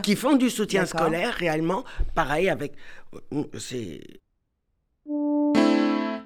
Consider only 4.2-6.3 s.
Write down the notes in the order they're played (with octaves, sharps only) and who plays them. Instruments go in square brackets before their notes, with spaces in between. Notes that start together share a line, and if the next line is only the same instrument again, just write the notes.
[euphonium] D4
[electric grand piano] A3 C4 E4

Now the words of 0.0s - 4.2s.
qui font du soutien scolaire réellement. Pareil avec, euh, c'est